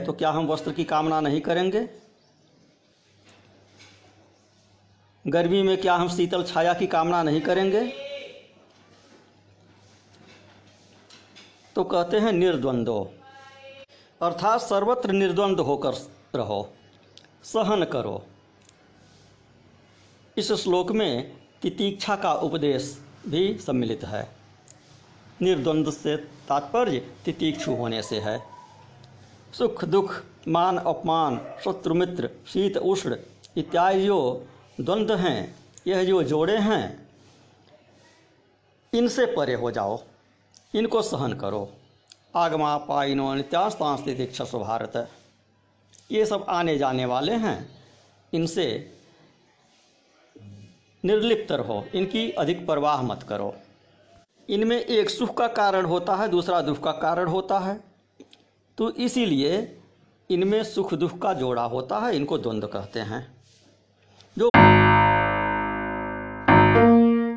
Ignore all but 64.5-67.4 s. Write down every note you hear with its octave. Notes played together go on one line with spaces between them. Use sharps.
G#1
G#1
A#3